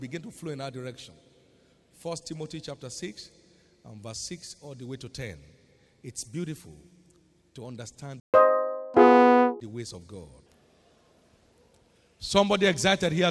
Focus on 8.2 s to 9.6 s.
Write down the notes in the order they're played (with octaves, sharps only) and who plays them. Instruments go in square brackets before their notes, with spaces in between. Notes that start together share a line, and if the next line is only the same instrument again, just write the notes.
[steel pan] C5 D#5
[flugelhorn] B3 [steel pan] F4 G#4